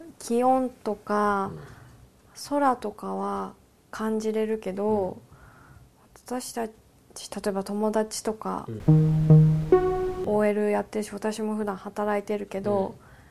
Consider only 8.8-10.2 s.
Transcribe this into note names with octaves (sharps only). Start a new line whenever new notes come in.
D#3
D#3
F#4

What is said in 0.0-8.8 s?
気温とかうん。空とかは感じれるけど、私たち例えば友達とかうん。